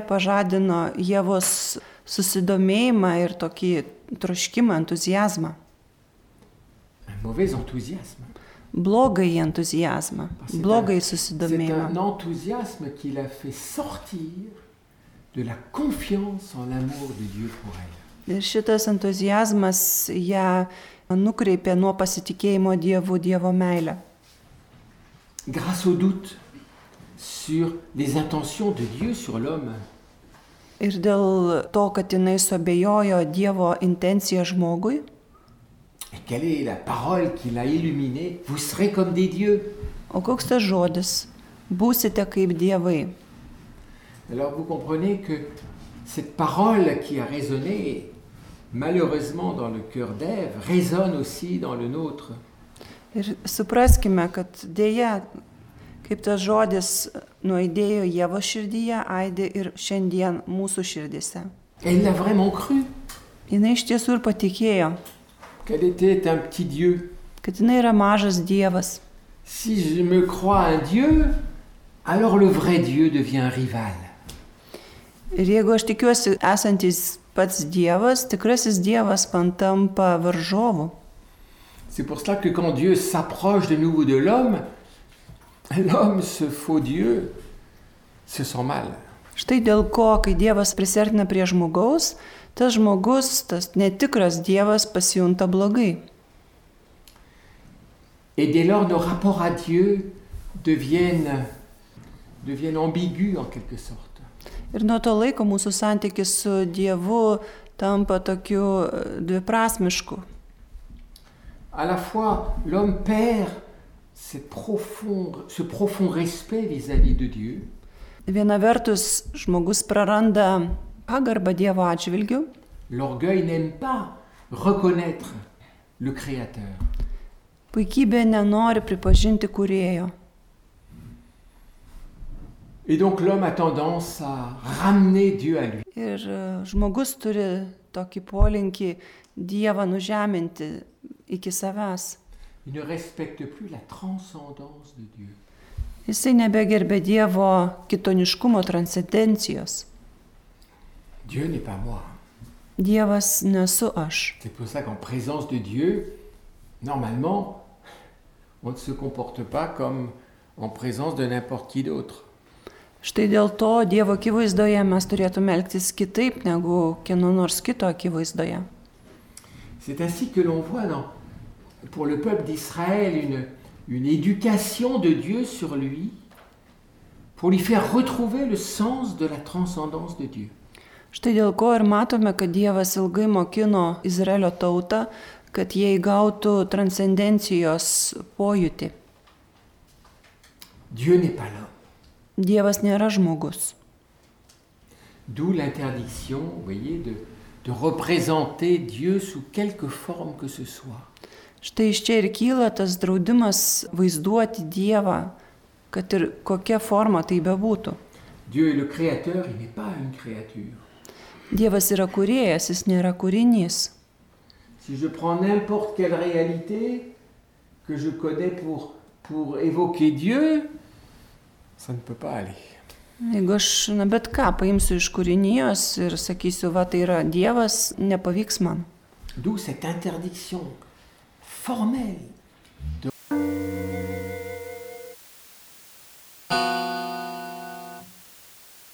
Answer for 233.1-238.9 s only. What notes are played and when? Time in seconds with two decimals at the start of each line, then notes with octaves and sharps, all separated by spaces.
233.31 F#2 D4 A#4 B4 F5
236.51 F3 B3 F#4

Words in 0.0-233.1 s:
pažadino Jėvos susidomėjimą ir tokį troškimą, entuzijazmą. Un mauvais enthousiasme. Blogąjį entuzijazmą, un- blogąjį C'est un susidomėjimą. enthousiasme qui l'a fait sortir de la confiance en l'amour de Dieu pour elle. Ir šitas entuzijazmas ją nukreipė nuo pasitikėjimo Dievu, Dievo meilę. Grâce au doute sur les intentions de Dieu sur l'homme, Ir dėl to, kad jinai suabejojo Dievo intenciją žmogui, et quelle est la parole qui l'a illuminé Vous serez comme des dieux. o koks tas žodis? Būsite kaip dievai. Alors vous comprenez que cette parole qui a résonné, malheureusement dans le cœur d'Ève, résonne aussi dans le nôtre. Ir supraskime, kad dėja, kaip tas žodis nuaidėjo Dievo širdyje, aidė ir šiandien mūsų širdise. Elle l'a vraiment cru Jis iš tiesų ir patikėjo, qu'elle était un petit Dieu? kad jinai yra mažas Dievas. Si je me crois un Dieu, alors le vrai Dieu devient un rival. Ir jeigu aš tikiuosi esantis pats Dievas, tikrasis Dievas man tampa varžovu. C'est pour cela que quand Dieu s'approche de nouveau de l'homme, l'homme, ce faux Dieu, se sent mal. Štai dėl ko, kai Dievas prisertina prie žmogaus, tas žmogus, tas netikras Dievas pasijunta blogai. Et dès lors, nos rapports à Dieu deviennent, deviennent ambigus en quelque sorte. Ir nuo to laiko mūsų santykis su Dievu tampa tokiu e, dviprasmišku. À la fois, l'homme perd cette profonde- ce profond respect vis-à-vis de Dieu, Viena vertus, žmogus praranda pagarbą Dievo atžvilgių, l'orgueil n'aime pas reconnaître le Créateur. puikybė nenori pripažinti kurėjo. Et donc l'homme a tendance à ramener Dieu à lui. Ir e, žmogus turi tokį polinkį Dievą nužeminti iki savęs. Il ne respecte plus la transcendance de Dieu. Jisai nebegerbė Dievo kitoniškumo transcendencijos. Dieu n'est pas moi. Dievas nesu aš. C'est pour ça qu'en présence de Dieu, normalement, on ne se comporte pas comme en présence de n'importe qui d'autre. Štai dėl to Dievo akivaizdoje mes turėtume elgtis kitaip negu kieno nors kito akivaizdoje. C'est ainsi que l'on voit dans, pour le peuple d'Israël une, une éducation de Dieu sur lui pour lui faire retrouver le sens de la transcendance de Dieu. Štai dėl ko ir matome, kad Dievas ilgai mokino Izraelio tautą, kad jie įgautų transcendencijos pojūtį. Dieu n'est pas l'homme. Dievas nėra žmogus. D'où l'interdiction, vous voyez, de, de représenter Dieu sous quelque forme que ce soit. Štai iš čia ir kyla tas draudimas vaizduoti Dievą, kad ir kokia forma tai bebūtų. Créateur. Dievas yra kuriejas, jis nėra kūrinys. Si je prends n'importe quelle réalité que je connais pour, pour évoquer Dieu, ça ne peut pas aller. Jeigu aš na, bet ką paimsiu iš kūrinijos ir sakysiu, va tai yra Dievas, nepavyks man. D'où cette interdiction formelle de